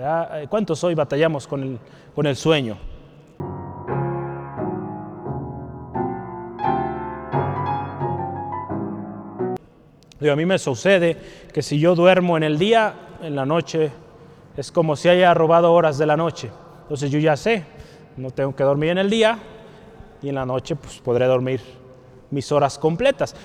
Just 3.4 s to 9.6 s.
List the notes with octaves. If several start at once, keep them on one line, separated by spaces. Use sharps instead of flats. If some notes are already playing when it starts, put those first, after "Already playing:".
Already playing: G1 F2 C#3 F#3 A#5
C#2 C#3 F3
A#1 G#2 D#3 F#3
E1 D2 C#3
C2 A#2 F#3 G5 A5
G#5
D2 C3 F3 G5 A5
G1 F#2 C#3 G#5 A#5
B5
G#5 A#5
G1 F#2 C#3 F3 G#5 A#5
G5 A5
G#5 A#5
A5 B5
A1 G#2 E3 G3
B2 F#3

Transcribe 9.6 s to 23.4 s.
a mí me sucede que si yo duermo en el día, en la noche es como si haya robado horas de la noche. Entonces yo ya sé, no tengo que dormir en el día y en la noche pues podré dormir mis horas completas.